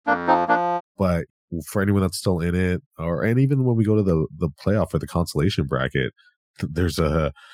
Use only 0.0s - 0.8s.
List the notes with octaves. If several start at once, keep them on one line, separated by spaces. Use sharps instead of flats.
F2 A#3 D4
F3 C4 D#4
F3 A#3 D4